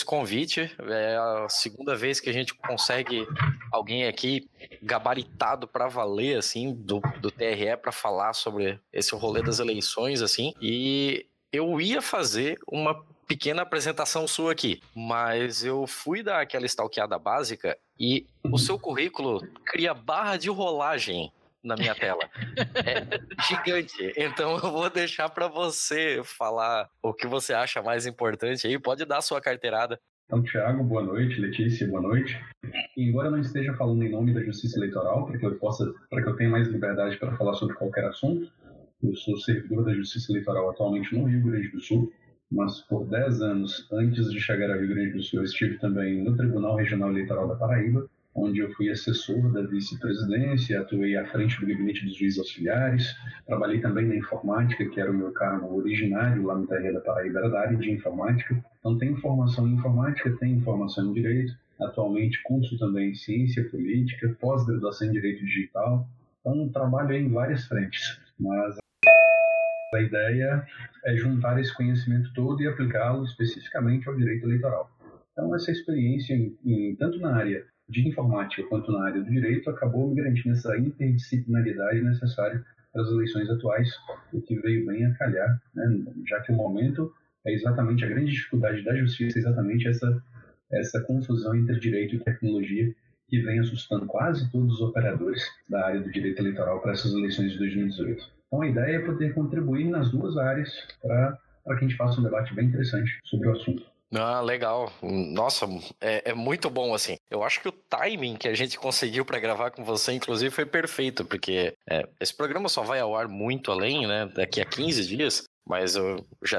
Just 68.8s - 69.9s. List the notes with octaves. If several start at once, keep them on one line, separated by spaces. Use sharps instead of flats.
E5 D#7